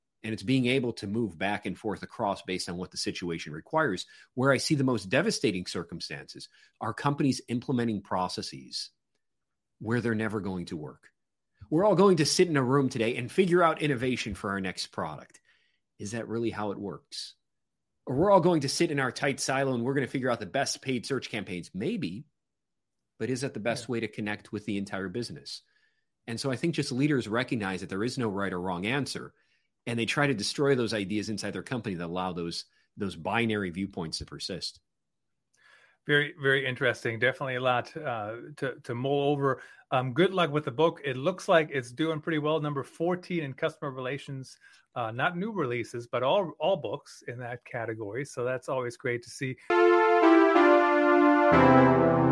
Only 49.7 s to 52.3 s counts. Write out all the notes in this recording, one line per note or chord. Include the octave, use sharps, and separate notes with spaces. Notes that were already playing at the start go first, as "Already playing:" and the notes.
Already playing: F4 A4
E4 G4
D4 F4
E2 C3 E3 C4 E4